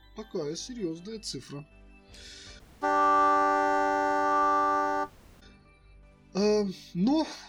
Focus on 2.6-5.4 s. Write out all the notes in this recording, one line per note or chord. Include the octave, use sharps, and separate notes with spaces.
D4 G4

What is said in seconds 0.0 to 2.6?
такая серьезная цифра.